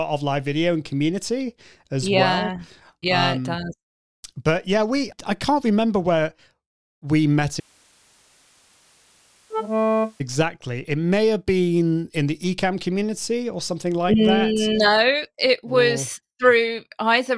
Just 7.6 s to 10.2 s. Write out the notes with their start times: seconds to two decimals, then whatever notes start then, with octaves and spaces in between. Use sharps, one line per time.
9.53 A4
9.59 G#3
9.66 A3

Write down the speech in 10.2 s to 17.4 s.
exactly. It may have been in the Ecamm community or something like that. No, it was through either